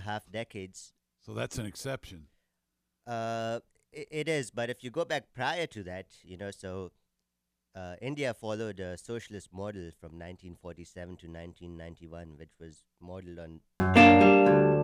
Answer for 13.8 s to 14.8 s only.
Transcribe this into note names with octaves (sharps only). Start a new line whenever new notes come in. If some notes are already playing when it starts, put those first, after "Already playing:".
Already playing: F#2
A#3 D4
G3
D2